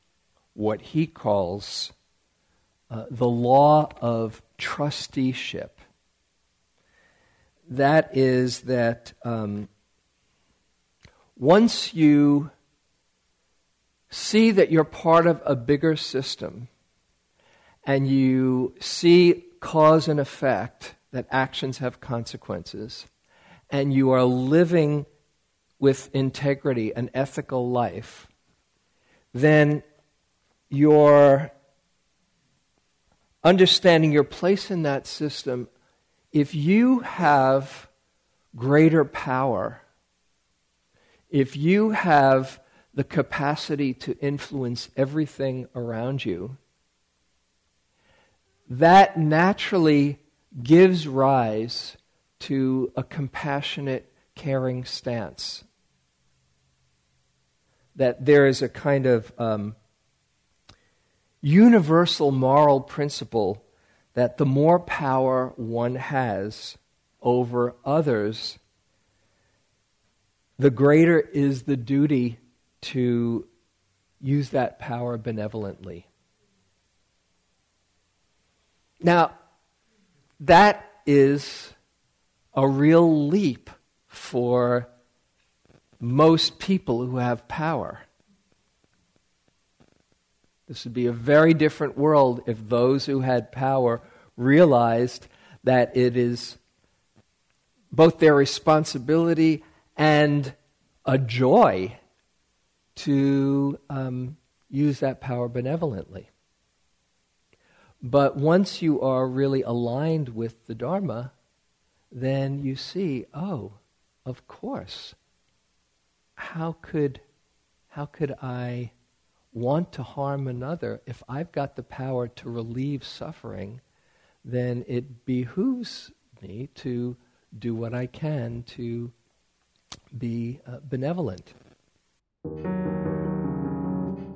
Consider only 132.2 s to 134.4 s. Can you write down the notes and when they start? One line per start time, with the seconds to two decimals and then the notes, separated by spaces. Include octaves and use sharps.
132.45 D#2
132.64 F#3
132.85 D#2
133.05 D#2
133.25 F#3
133.44 C#3
133.65 C#3
133.84 F#3
134.04 G3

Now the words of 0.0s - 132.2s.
what he calls uh, the law of trusteeship. That is that um, once you see that you're part of a bigger system and you see cause and effect, that actions have consequences, and you are living with integrity, an ethical life, then your understanding your place in that system, if you have greater power, if you have the capacity to influence everything around you, that naturally gives rise to a compassionate, caring stance. That there is a kind of um, universal moral principle that the more power one has over others, the greater is the duty to use that power benevolently. Now, that is a real leap for most people who have power. This would be a very different world if those who had power realized that it is both their responsibility and a joy to um, use that power benevolently. But once you are really aligned with the Dharma, then you see, oh, of course. How could, how could I want to harm another, if I've got the power to relieve suffering, then it behooves me to do what I can to be uh, benevolent.